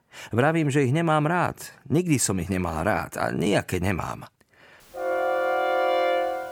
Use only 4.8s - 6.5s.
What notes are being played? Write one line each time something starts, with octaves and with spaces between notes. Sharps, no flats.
E4 F#4 C5 D5 F5 F#5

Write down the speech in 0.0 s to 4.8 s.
Vravím, že ich nemám rád. Nikdy som ich nemal rád a nejaké nemám.